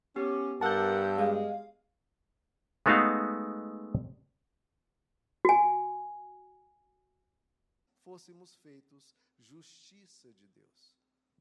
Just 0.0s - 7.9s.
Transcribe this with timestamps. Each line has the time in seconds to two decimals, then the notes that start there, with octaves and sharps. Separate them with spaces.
0.16 B3 C#4 G4
0.61 G2 A#4 F#5 A5 E6 G6
1.18 G#3 F5
2.86 G#3 A3 B3 D#4 F#4 F5
5.45 F#4 G#5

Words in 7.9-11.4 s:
fôssemos feitos justiça de Deus.